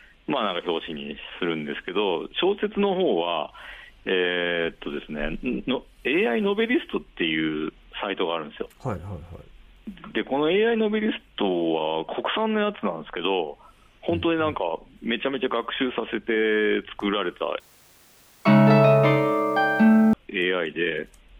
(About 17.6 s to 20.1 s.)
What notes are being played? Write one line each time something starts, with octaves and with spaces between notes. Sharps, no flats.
C#3 G#3 D#4 E5 C#6
A4 E5
D#5
D#4 D5 C6
G5
A3